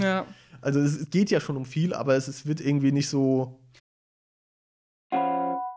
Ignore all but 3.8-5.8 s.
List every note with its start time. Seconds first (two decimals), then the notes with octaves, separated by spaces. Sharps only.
5.12 F3 C#4 F4 F#5 B5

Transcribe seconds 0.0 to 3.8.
Ja. Also es, es geht ja schon um viel, aber es, es wird irgendwie nicht so.